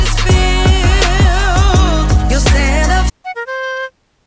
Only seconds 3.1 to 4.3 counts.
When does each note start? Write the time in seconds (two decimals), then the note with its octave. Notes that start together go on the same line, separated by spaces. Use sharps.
3.25 F#5
3.36 A#4
3.47 C5